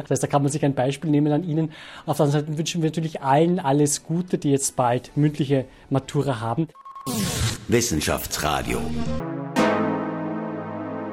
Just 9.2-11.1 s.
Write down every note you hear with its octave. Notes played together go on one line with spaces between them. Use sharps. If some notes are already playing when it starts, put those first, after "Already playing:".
Already playing: C#3 E3
G#2 E3 A3 C4 D#4